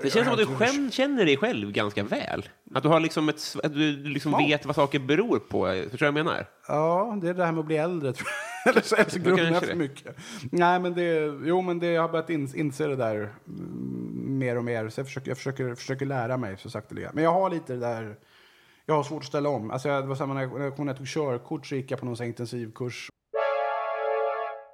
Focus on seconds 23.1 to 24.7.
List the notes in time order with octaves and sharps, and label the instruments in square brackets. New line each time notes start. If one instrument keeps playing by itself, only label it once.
[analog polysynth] A4 C#5 D5 E5 F5 G#5